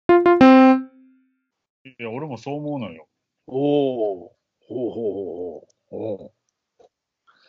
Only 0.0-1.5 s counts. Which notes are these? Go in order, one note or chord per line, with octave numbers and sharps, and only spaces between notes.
F4
F4
C4